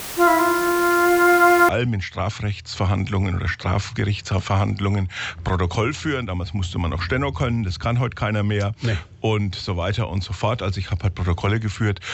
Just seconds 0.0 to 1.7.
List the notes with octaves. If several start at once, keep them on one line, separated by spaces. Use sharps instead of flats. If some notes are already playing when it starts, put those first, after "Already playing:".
F4
E4
F4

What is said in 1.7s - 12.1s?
allem in Strafrechtsverhandlungen oder Strafgerichtsverhandlungen Protokoll führen. Damals musste man noch Steno können, das kann heute keiner mehr. Nee. Und so weiter und so fort. Also ich habe halt Protokolle geführt.